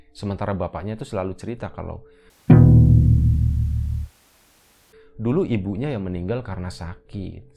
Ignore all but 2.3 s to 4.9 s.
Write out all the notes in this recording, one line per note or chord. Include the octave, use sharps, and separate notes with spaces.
D1 A#2 D#3 B3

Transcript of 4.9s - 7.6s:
dulu ibunya yang meninggal karena sakit.